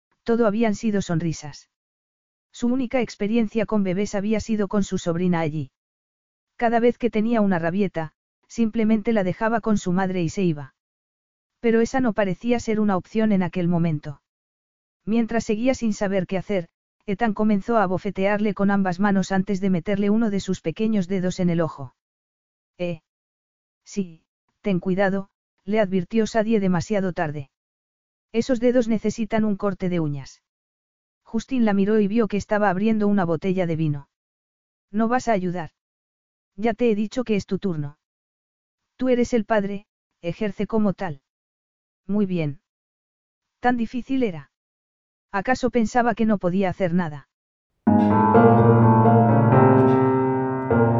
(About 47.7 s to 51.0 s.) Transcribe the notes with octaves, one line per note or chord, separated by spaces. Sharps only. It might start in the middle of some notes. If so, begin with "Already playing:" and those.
G#2 G#3
A2 A3
A#2 A#3
A#2 A#3
A2 A3
A#2 A#3
C#3 C#4
C3 C4
A#2 A#3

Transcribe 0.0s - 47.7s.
todo habían sido sonrisas. Su única experiencia con bebés había sido con su sobrina allí. Cada vez que tenía una rabieta, simplemente la dejaba con su madre y se iba. Pero esa no parecía ser una opción en aquel momento. Mientras seguía sin saber qué hacer, Ethan comenzó a bofetearle con ambas manos antes de meterle uno de sus pequeños dedos en el ojo. Eh. Sí, ten cuidado, le advirtió Sadie demasiado tarde. Esos dedos necesitan un corte de uñas. Justin la miró y vio que estaba abriendo una botella de vino. No vas a ayudar. Ya te he dicho que es tu turno. Tú eres el padre, ejerce como tal. Muy bien. ¿Tan difícil era? ¿Acaso pensaba que no podía hacer nada?